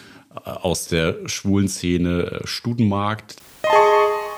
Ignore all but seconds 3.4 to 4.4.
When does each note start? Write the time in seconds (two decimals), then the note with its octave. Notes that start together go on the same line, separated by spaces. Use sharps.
3.64 D#5
3.67 C6
3.70 A5
3.73 G#4
3.76 C#6